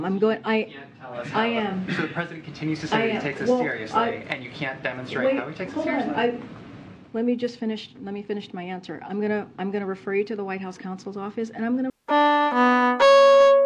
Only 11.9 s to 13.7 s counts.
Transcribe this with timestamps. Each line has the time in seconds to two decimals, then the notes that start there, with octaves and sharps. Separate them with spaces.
12.10 D4
12.54 B3
13.00 C#5